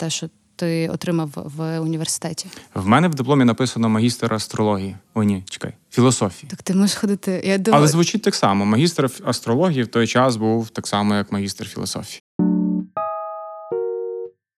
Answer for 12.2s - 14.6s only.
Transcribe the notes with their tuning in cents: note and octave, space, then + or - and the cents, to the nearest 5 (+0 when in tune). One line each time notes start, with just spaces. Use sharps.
F#3 -15 A3 -10 D4 +10
E5 -40 G#5 +0 D#6 +0
F#4 +0 A#4 -5